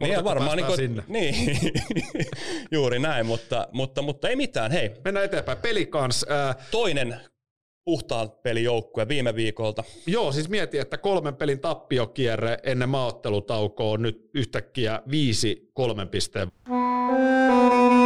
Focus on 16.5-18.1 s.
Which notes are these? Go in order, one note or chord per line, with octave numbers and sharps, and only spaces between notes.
B3
C4
B3
B3
B3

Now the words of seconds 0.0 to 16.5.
niin, varmaan niin, sinne. niin juuri näin, mutta, mutta, mutta ei mitään. Hei, Mennään eteenpäin. Peli kans. Ää, toinen puhtaan pelijoukkue viime viikolta. joo, siis mieti, että kolmen pelin tappiokierre ennen maaottelutaukoa on nyt yhtäkkiä viisi kolmen pisteen